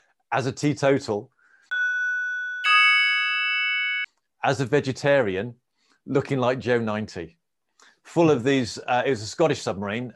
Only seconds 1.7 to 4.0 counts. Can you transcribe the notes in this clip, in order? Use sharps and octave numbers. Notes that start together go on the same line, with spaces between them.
F#6
D#6 G#6 C#7 E7 F#7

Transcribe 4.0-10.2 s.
as a vegetarian, looking like Joe 90 full of these. Uh, it was a Scottish submarine.